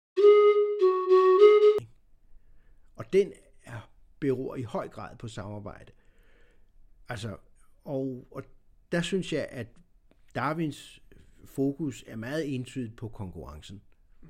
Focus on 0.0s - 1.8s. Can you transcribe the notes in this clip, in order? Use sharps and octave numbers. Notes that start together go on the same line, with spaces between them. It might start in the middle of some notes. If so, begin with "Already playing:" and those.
F#4
G#4
F#4
F#4
G#4
G#4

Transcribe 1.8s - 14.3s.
Ikke? Og den er, beror i høj grad på samarbejde. Altså, og, og der synes jeg, at Darwins fokus er meget entydigt på konkurrencen.